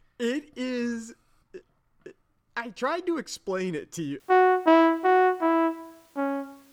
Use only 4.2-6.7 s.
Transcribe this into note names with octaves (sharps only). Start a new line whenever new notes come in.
F#4
E4
F#4
E4
C#4